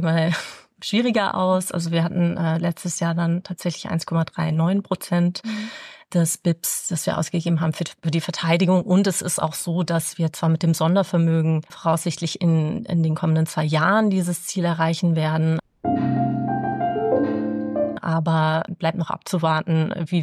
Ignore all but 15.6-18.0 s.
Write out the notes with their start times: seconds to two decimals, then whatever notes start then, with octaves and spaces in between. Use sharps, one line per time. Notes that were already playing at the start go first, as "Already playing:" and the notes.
15.84 C2 C3 A3 D4 F5
16.16 F5
16.48 G5
16.63 G5
16.80 F5
16.95 A4
17.11 A2 A3 D4 C5
17.76 D5